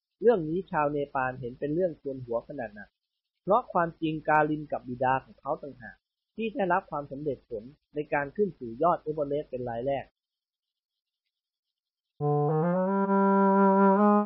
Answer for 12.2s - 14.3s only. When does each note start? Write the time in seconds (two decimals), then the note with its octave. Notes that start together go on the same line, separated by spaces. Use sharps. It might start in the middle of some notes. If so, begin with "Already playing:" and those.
Already playing: D3
12.50 D#3
12.62 F3
12.75 F#3
12.88 G3
13.06 G3
14.00 G#3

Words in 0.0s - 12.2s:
เรื่องนี้ชาวเนปาลเห็นเป็นเรื่องชวนหัวขนาดหนักเพราะความจริงกาลิมกับบิดาของเขาต่างหากที่ได้รับความสำเร็จผลในการขึ้นสู่ยอดเอเวอเรสต์เป็นรายแรก